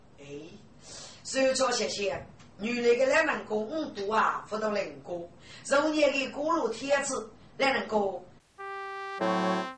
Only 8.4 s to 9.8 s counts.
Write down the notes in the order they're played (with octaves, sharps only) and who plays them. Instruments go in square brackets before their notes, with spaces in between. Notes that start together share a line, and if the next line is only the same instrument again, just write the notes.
[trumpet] G4
[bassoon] A2 [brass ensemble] F#3 C#5 [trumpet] C4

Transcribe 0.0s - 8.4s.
哎，说错谢谢。女那个两人哥五度啊，不到零个。肉年的锅炉铁子，两人哥